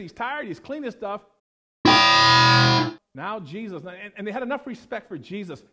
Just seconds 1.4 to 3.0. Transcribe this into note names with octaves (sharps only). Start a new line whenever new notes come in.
E4 G5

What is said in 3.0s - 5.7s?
Now Jesus. And, and they had enough respect for Jesus.